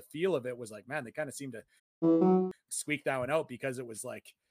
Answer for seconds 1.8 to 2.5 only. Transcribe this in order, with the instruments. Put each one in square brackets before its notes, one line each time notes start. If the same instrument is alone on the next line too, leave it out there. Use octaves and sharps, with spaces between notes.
[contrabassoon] E3
F#3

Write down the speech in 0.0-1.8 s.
feel of it was like, man, they kind of seemed to